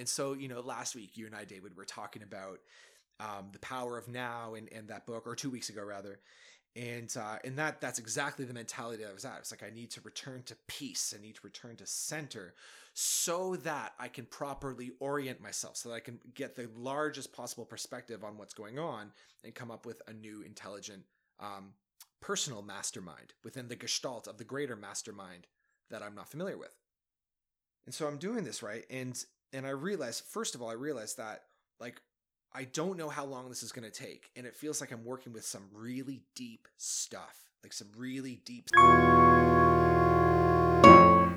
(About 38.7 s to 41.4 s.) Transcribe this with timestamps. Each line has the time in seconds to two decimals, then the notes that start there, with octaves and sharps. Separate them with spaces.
38.73 E2 B2 F4 C#6 G#6
40.84 F2 A2 C#5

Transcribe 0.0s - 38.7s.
And so, you know, last week you and I David were talking about um, the power of now and, and that book or two weeks ago rather and uh, and that that's exactly the mentality that I was at. It's like I need to return to peace. I need to return to center, so that I can properly orient myself, so that I can get the largest possible perspective on what's going on, and come up with a new, intelligent, um, personal mastermind within the gestalt of the greater mastermind that I'm not familiar with. And so I'm doing this right, and and I realize, first of all, I realized that like I don't know how long this is going to take. And it feels like I'm working with some really deep stuff, like some really deep